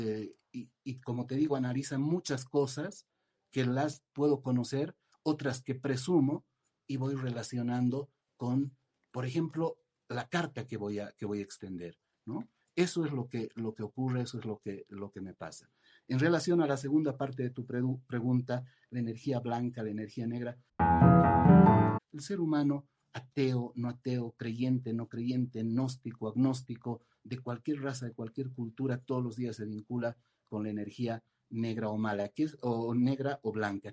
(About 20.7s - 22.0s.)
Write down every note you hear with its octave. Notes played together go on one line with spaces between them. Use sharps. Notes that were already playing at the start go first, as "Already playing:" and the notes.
E2
C#3 E3
E2
D3 G3
A2 A5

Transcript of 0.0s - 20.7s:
y, y, como te digo, analiza muchas cosas que las puedo conocer, otras que presumo y voy relacionando con, por ejemplo, la carta que voy a, que voy a extender, ¿no? Eso es lo que, lo que ocurre, eso es lo que, lo que me pasa. En relación a la segunda parte de tu pregunta, la energía blanca, la energía negra,